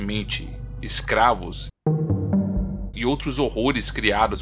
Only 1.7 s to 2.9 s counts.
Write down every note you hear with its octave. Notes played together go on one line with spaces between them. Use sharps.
D#3
G2
G3
G1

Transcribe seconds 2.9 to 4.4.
e outros horrores criados